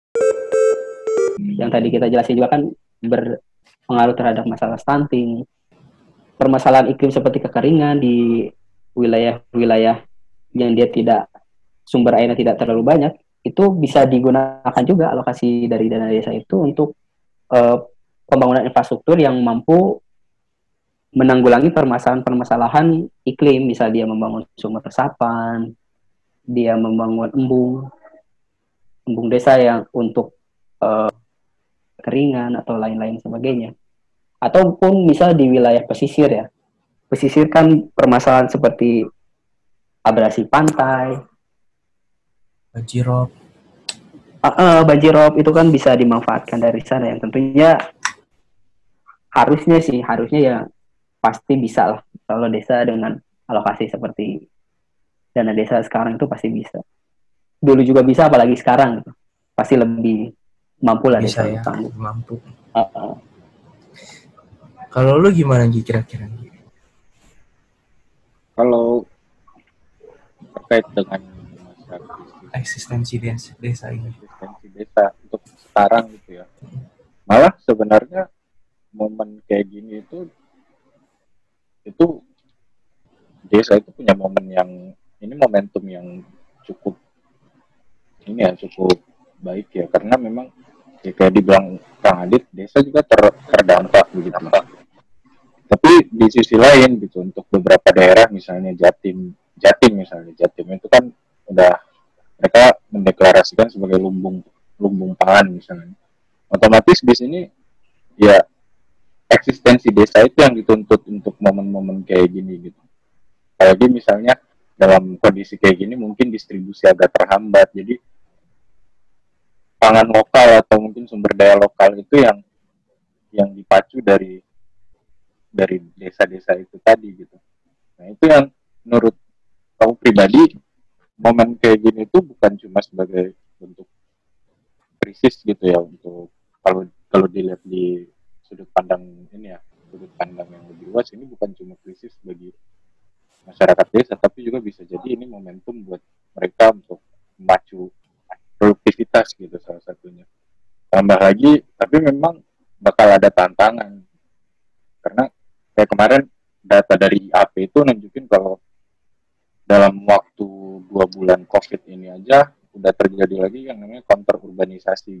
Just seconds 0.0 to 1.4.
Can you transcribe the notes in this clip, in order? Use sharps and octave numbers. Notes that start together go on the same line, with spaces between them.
A#4
A4 C5
A4 C5
A4
G4 A#4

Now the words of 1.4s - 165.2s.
yang tadi kita jelasin juga kan berpengaruh terhadap masalah stunting, permasalahan iklim seperti kekeringan di wilayah-wilayah yang dia tidak sumber airnya tidak terlalu banyak, itu bisa digunakan juga alokasi dari dana desa itu untuk uh, pembangunan infrastruktur yang mampu menanggulangi permasalahan-permasalahan iklim, misal dia membangun sumur resapan, dia membangun embung, embung desa yang untuk uh, keringan atau lain-lain sebagainya. Ataupun misal di wilayah pesisir ya. Pesisir kan permasalahan seperti abrasi pantai, banjirop. Uh, uh, banjirop itu kan bisa dimanfaatkan dari sana yang tentunya harusnya sih harusnya ya pasti bisa lah kalau desa dengan alokasi seperti dana desa sekarang itu pasti bisa dulu juga bisa apalagi sekarang gitu. pasti lebih mampu lah bisa ya mampu uh -uh. kalau lu gimana Gi kira-kira kalau terkait dengan eksistensi desa, desa ini. Eksistensi desa untuk sekarang gitu ya. Malah sebenarnya momen kayak gini itu itu desa itu punya momen yang ini momentum yang cukup ini ya cukup baik ya. Karena memang ya kayak dibilang Kang Adit desa juga ter, terdampak begitu tapi di sisi lain gitu untuk beberapa daerah misalnya Jatim Jatim misalnya. Jatim itu kan udah mereka mendeklarasikan sebagai lumbung lumbung pangan misalnya. Otomatis di sini ya eksistensi desa itu yang dituntut untuk momen-momen kayak gini gitu. Apalagi misalnya dalam kondisi kayak gini mungkin distribusi agak terhambat. Jadi pangan lokal atau mungkin sumber daya lokal itu yang yang dipacu dari dari desa-desa itu tadi gitu. Nah itu yang menurut kamu pribadi momen kayak gini itu bukan cuma sebagai bentuk krisis gitu ya untuk kalau kalau dilihat di sudut pandang ini ya sudut pandang yang lebih luas ini bukan cuma krisis bagi masyarakat desa tapi juga bisa jadi ini momentum buat mereka untuk memacu produktivitas gitu salah satunya. Tambah lagi tapi memang bakal ada tantangan. Karena kayak kemarin data dari IAP itu nunjukin kalau dalam waktu dua bulan COVID ini aja udah terjadi lagi yang namanya counter urbanisasi.